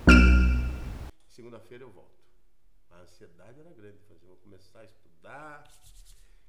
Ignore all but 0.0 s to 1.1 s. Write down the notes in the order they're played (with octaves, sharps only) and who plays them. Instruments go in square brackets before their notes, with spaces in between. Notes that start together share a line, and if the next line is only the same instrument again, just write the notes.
[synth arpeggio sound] B1 F6 D7 E7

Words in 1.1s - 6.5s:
segunda-feira eu volto. A ansiedade era grande, eu falei assim, vou começar a estudar.